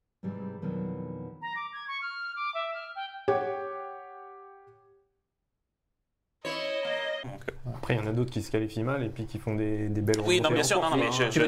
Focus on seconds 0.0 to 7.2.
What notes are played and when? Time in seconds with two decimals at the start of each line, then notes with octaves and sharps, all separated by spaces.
0.23 G#2 C3 E3 G3 G#3
0.62 F2 B2 D#3 E3 F#3 G3
1.42 A#5
1.56 D6
1.73 G#6
1.88 C#6
2.01 F6
2.36 D6
2.55 E5
2.74 F6
2.96 G5
3.28 G4 C#5 F#5
6.45 E4 C#5 D#5
6.85 A#3